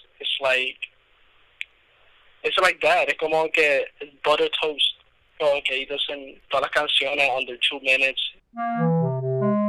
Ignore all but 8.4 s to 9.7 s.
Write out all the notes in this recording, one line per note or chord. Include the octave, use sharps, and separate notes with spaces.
A#3
E3
C3
C3
G#3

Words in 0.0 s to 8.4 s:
it's like it's like that. Es como que it's butter toast. Como he doesn't, todas las canciones under two minutes